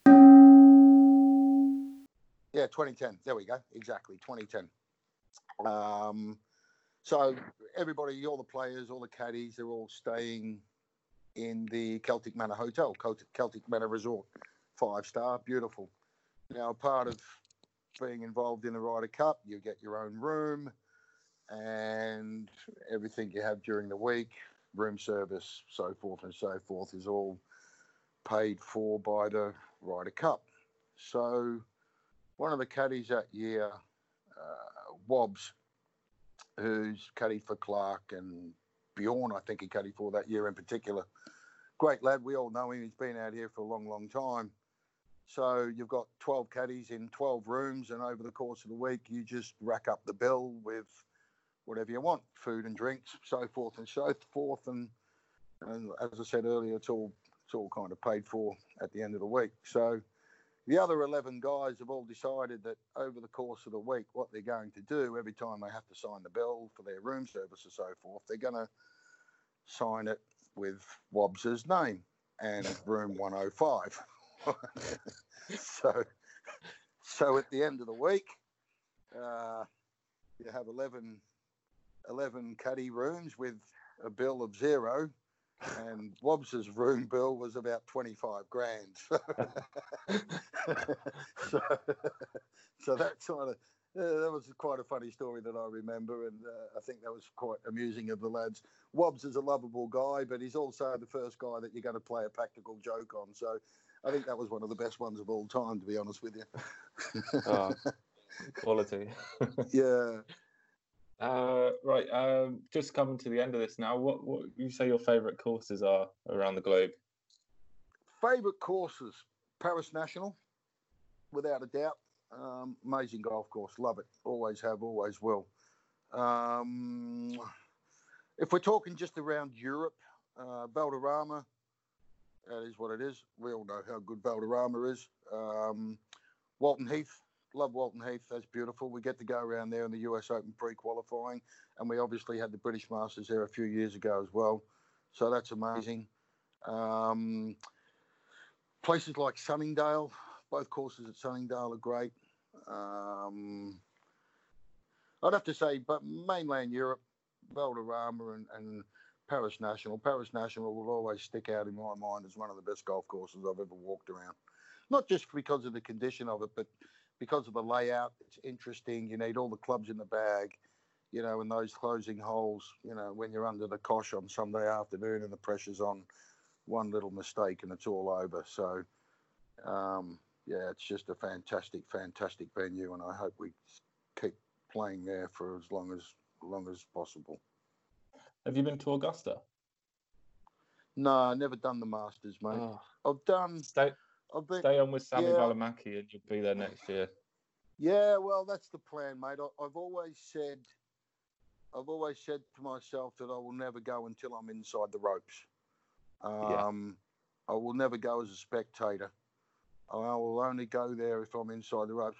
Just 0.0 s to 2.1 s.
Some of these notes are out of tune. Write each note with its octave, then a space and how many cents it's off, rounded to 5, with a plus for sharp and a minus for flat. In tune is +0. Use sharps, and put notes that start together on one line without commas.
C#4 -15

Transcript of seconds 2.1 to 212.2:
yeah, 2010. There we go. Exactly, 2010. Um, so everybody, all the players, all the caddies, they're all staying in the Celtic Manor Hotel, Celtic Manor Resort, five star, beautiful. Now, part of being involved in the Ryder Cup, you get your own room and everything you have during the week, room service, so forth and so forth, is all paid for by the Ryder Cup. So one of the caddies that year, uh, Wobbs, who's caddy for Clarke and Bjorn, I think he caddied for that year in particular. Great lad, we all know him. He's been out here for a long, long time. So you've got 12 caddies in 12 rooms, and over the course of the week, you just rack up the bill with whatever you want, food and drinks, so forth and so forth. And, and as I said earlier, it's all it's all kind of paid for at the end of the week. So the other 11 guys have all decided that over the course of the week, what they're going to do every time they have to sign the bill for their room service or so forth, they're going to sign it with Wobbs's name and room 105. so, so at the end of the week, uh, you have 11, 11 caddy rooms with a bill of zero and Wobbs's room bill was about 25 grand. so, so that sort of uh, that was quite a funny story that I remember, and uh, I think that was quite amusing of the lads. Wobbs is a lovable guy, but he's also the first guy that you're going to play a practical joke on. So I think that was one of the best ones of all time, to be honest with you. oh, quality. yeah. Uh, right, um, just coming to the end of this now. What what you say your favourite courses are around the globe? Favourite courses: Paris National, without a doubt. Um, amazing golf course, love it. Always have, always will. Um, if we're talking just around Europe, uh, Valderrama, that is what it is. We all know how good Valderrama is. Um, Walton Heath, love Walton Heath. That's beautiful. We get to go around there in the US Open pre-qualifying, and we obviously had the British Masters there a few years ago as well. So that's amazing. Um, places like Sunningdale, both courses at Sunningdale are great. Um, I'd have to say, but mainland Europe, Valderrama and, and Paris National. Paris National will always stick out in my mind as one of the best golf courses I've ever walked around. Not just because of the condition of it, but because of the layout, it's interesting. You need all the clubs in the bag, you know, and those closing holes, you know, when you're under the cosh on Sunday afternoon and the pressure's on, one little mistake and it's all over. So, um, yeah, it's just a fantastic, fantastic venue, and I hope we keep playing there for as long as long as possible. Have you been to Augusta? No, never done the Masters, mate. Oh. I've done. Stay, I've stay on with Sami yeah, Välimäki and you'll be there next year. Yeah, well, that's the plan, mate. I, have always said, I've always said to myself that I will never go until I'm inside the ropes. Um, yeah. I will never go as a spectator. I will only go there if I'm inside the ropes.